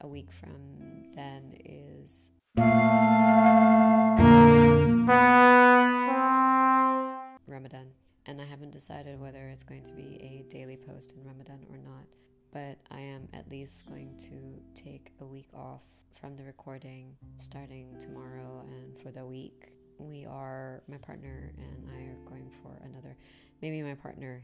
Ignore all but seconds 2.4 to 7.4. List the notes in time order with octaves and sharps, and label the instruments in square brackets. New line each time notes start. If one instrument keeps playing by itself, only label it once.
[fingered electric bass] A#2 [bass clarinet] A3 [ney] F5
[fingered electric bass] F2 A#2 D3 [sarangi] A#3
[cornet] B3
C4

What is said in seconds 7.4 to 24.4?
Ramadan. And I haven't decided whether it's going to be a daily post in Ramadan or not, but I am at least going to take a week off from the recording starting tomorrow and for the week. We are, my partner and I are going for another, maybe my partner